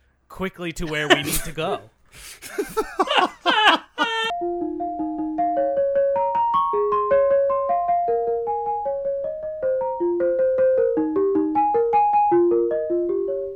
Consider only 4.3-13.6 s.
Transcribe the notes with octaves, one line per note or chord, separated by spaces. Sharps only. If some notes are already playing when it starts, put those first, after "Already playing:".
Already playing: F5
F4
D#4
F5
D#4
D#4
F5
C#5
C#5
C#5
A#5
A#5
C#6
G#4
C6
C#5
C#5
C6
F5
F5
A#4
A#4
G#5
G#5
C#5
C#5
D#5
D#5
C5
A#5
F4
C5
C5
C5
A#4
D#4
G4
D#4
G#5
A#4
G#5
G#5
F4
A#4
D#5
F4
G4
C#5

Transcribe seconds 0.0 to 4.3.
quickly to where we need to go.